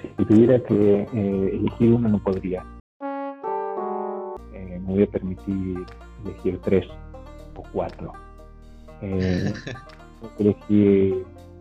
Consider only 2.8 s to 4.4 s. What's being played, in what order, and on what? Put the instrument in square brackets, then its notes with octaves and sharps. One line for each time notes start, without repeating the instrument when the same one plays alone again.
[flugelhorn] C#4
[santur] G3 A4 [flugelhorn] G4
[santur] G3 F#4 [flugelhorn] G#3